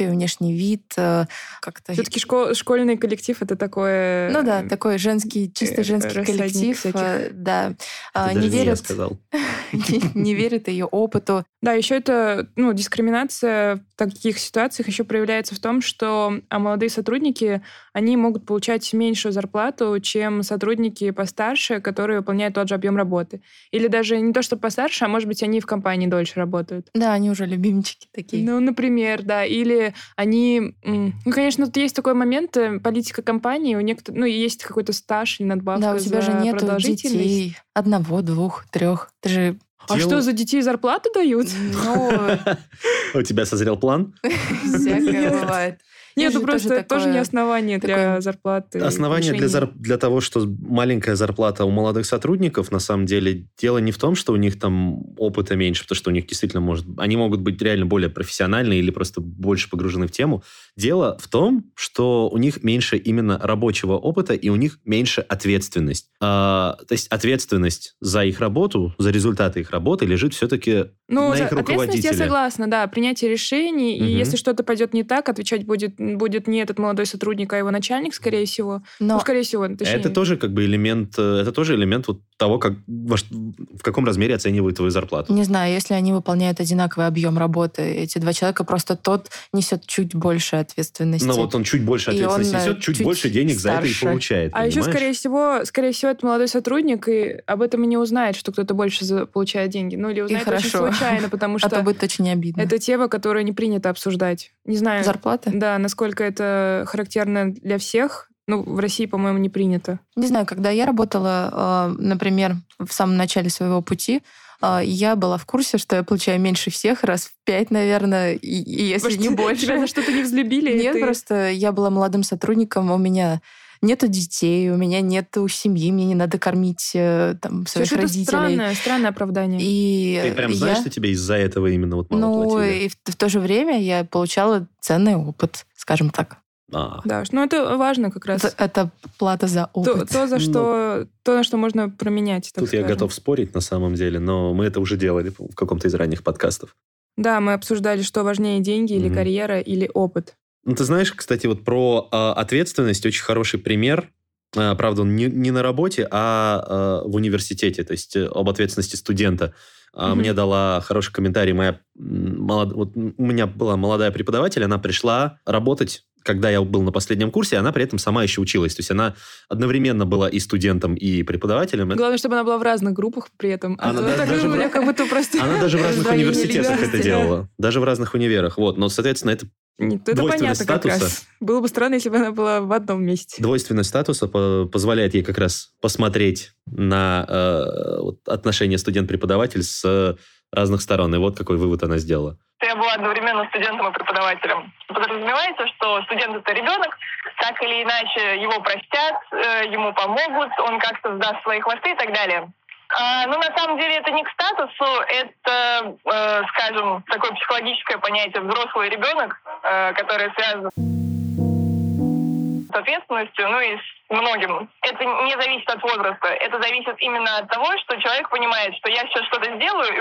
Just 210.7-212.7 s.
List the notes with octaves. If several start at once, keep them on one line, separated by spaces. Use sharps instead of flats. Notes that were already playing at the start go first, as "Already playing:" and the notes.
G2 E3 A#3
G2 E3 A#3
E3 B3 D4